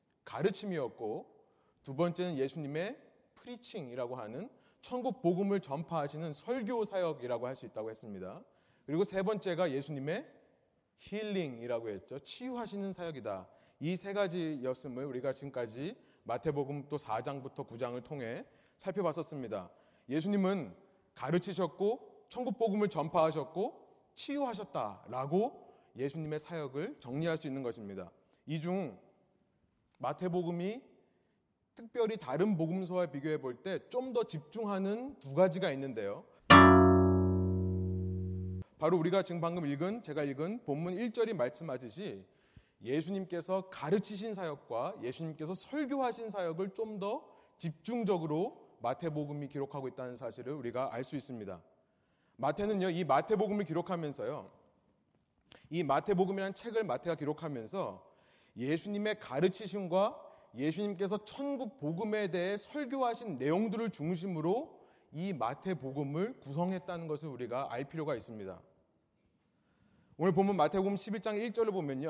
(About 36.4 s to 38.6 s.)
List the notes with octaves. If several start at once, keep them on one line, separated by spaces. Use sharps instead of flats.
F#2 E4 D5 F5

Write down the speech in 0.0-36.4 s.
가르침이었고 두 번째는 예수님의 프리칭이라고 하는 천국 복음을 전파하시는 설교 사역이라고 할 수 있다고 했습니다. 그리고 세 번째가 예수님의 힐링이라고 했죠. 치유하시는 사역이다. 이 세 가지였음을 우리가 지금까지 마태복음 또 4장부터 9장을 통해 살펴봤었습니다. 예수님은 가르치셨고 천국 복음을 전파하셨고 치유하셨다라고 예수님의 사역을 정리할 수 있는 것입니다. 이 중 마태복음이 특별히 다른 복음서와 비교해 볼 때 좀 더 집중하는 두 가지가 있는데요.